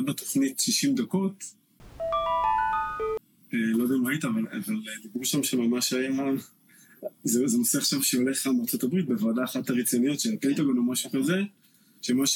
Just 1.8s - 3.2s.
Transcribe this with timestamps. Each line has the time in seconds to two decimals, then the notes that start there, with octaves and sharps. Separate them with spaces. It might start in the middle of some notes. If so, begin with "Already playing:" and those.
2.00 E5
2.12 D6
2.26 B5
2.44 A5
2.58 F#6
2.73 D#6
3.00 A4